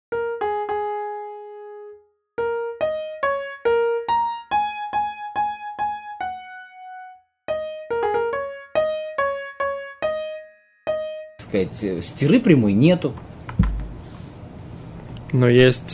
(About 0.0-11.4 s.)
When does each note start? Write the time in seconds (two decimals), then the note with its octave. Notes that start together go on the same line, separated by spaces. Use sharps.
0.12 A#4
0.41 G#4
0.69 G#4
2.38 A#4
2.81 D#5
3.23 C#5
3.65 A#4
4.09 A#5
4.51 G#5
4.93 G#5
5.36 G#5
5.79 G#5
6.21 F#5
7.48 D#5
7.90 A#4
8.03 G#4
8.14 A#4
8.33 C#5
8.75 D#5
9.18 C#5
9.60 C#5
10.02 D#5
10.87 D#5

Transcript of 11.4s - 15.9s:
сказать, э, стиры прямой нету. Но есть,